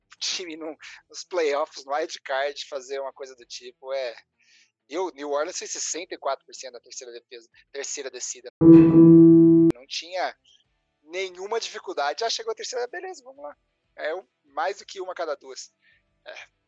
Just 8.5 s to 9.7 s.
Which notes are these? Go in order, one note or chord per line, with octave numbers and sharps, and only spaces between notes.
E3
E3
E3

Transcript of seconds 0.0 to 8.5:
O time nos playoffs, no wildcard, fazer uma coisa do tipo é. E o New Orleans fez 64% da terceira defesa, terceira descida.